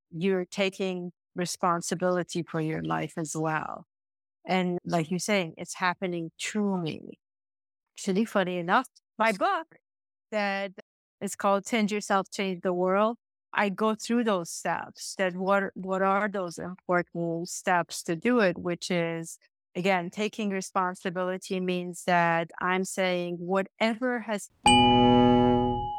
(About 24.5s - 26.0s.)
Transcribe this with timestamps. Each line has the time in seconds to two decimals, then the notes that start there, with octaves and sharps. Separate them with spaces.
24.66 E1 A1 B2 B3 G#5 F#7